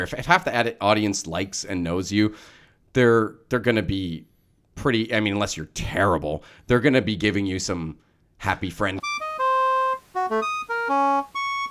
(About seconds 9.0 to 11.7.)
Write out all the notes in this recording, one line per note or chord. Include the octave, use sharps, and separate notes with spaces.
D6
D#5
C5
F#4
A3
D#6
A#4
C#4
C#6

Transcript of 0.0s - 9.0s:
If, if half the audience likes and knows you, they're they're gonna be pretty. I mean, unless you're terrible, they're gonna be giving you some happy friend.